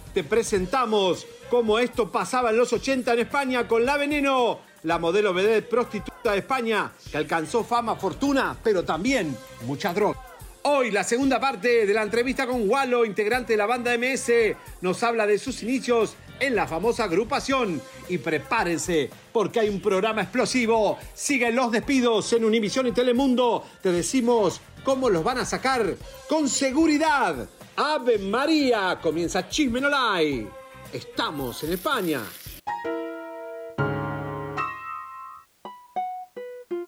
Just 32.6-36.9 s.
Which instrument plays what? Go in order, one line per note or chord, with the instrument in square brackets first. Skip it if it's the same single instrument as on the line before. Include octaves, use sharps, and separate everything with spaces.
[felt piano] G#5 A#5 A#6
E4 A#4
D2 G#2 C#4 F6
C6 C#6 D#6 E6 A#6 E7
[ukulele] B5
F#5
B4
F4